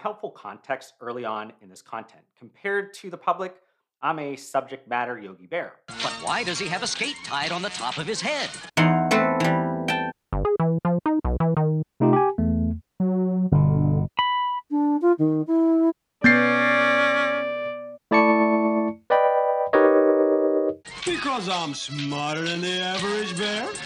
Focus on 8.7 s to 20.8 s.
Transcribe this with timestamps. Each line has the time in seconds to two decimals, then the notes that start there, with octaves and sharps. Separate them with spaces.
8.77 E2 E3 D#4 F#5 C6
9.11 A3 C4 A4 B4
9.40 E3 G3
9.88 G5 A5
10.33 G1
10.45 G#4
10.60 E3
10.85 F3
11.06 D#4
11.25 B1
11.40 E3
11.57 D#3
12.00 C3 A3 D#4 F4 G4
12.13 G4 G#5
12.38 E2 A3
13.00 F#3
13.52 G1 B2 D3
14.19 B5
14.70 D4
15.01 F4
15.18 D#3
15.46 E4
16.24 B3 C#4 D5 G6 A6 C7
18.11 A3 E4 D5 A5 C#6 C#7
19.10 B4 D5 D#5 G5 B5
19.73 D#4 G4 A#4 B4 C#5 D#5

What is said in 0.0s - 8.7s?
helpful context early on in this content. Compared to the public, I'm a subject matter Yogi Bear. But why does he have a skate tied on the top of his head?